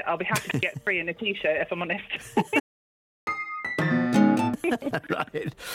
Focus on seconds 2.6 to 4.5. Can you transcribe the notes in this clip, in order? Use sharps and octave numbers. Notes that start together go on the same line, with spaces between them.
D#6 C7
B6
D#3 F3 A6
B2
D#3 G#3 C#4
A2 A5